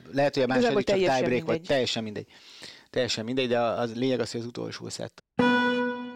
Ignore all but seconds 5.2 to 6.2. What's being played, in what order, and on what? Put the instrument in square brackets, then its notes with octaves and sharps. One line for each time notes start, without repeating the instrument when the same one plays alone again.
[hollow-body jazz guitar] B3 [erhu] B4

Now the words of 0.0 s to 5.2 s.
lehet, hogy a második csak tiebreak vagy, teljesen mindegy. Teljesen mindegy, de az lényeg az, hogy az utolsó szett